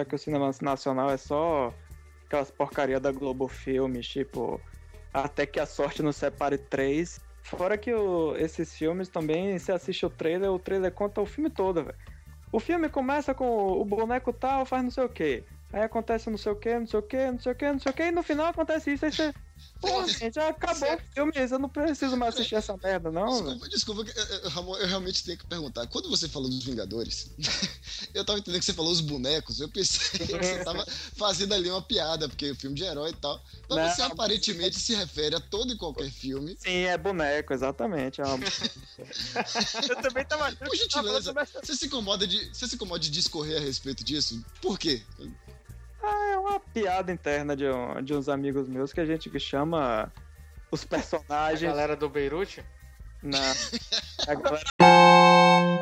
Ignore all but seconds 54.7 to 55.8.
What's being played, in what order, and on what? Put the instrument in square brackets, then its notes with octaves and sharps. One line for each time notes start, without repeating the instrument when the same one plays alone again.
[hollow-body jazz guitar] F3 [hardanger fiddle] C5 [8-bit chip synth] F#5 A5 [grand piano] G#5